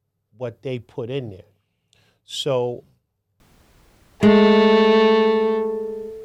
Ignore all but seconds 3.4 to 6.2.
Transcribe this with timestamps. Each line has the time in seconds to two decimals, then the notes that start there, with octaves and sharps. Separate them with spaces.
4.23 G#3 A3